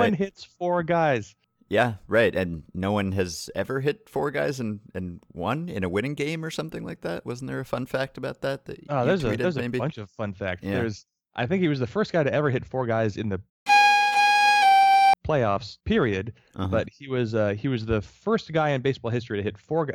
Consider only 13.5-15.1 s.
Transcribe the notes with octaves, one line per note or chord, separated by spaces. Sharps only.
G#5
G#5
G5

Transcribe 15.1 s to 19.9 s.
playoffs. Period. Uh-huh. But he was uh, he was the first guy in baseball history to hit four